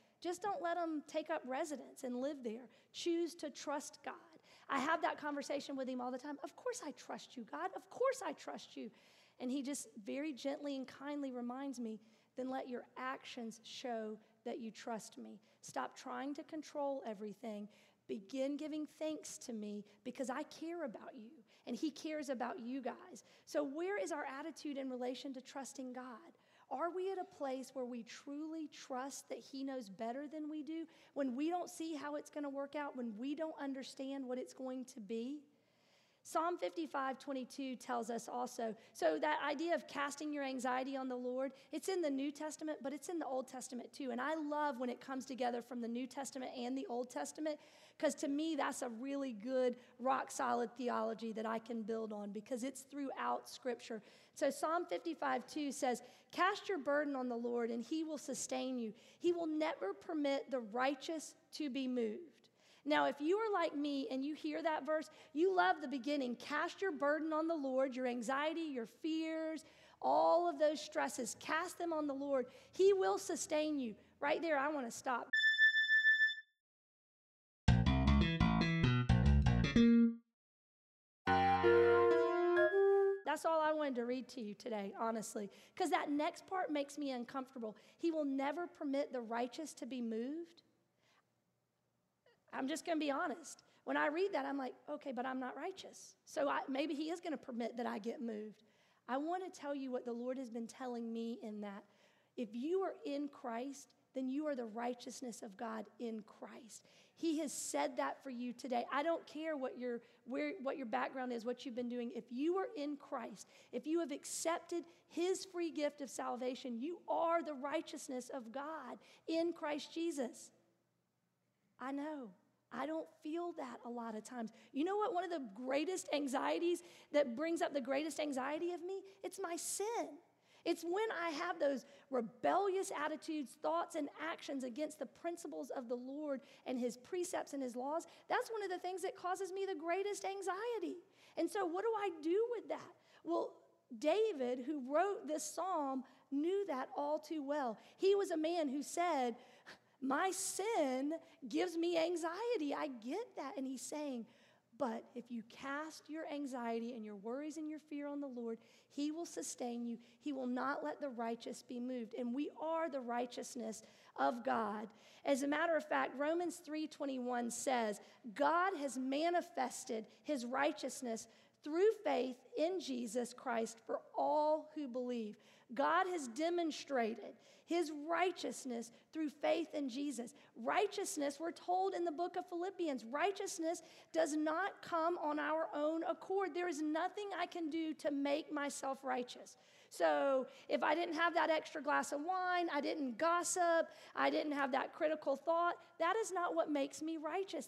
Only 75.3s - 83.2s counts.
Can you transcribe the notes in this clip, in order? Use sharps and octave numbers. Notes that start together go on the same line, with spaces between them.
A6
A#1
C2
C#2
E3
A1
E3
B2
A#1
C#2
A#1
C#3
A#3
F#2 G5 F#6
F4 A#4
E4
D#5 G#6
G4